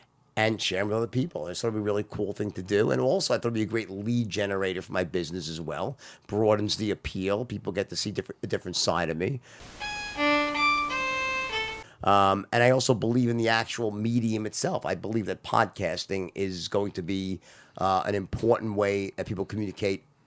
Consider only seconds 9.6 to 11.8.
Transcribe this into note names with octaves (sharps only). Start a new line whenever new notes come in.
G#5
D4
D6
C5
A4